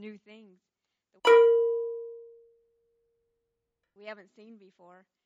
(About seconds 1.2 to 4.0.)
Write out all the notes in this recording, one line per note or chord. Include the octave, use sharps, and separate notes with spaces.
A#4 B5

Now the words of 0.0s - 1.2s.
new things that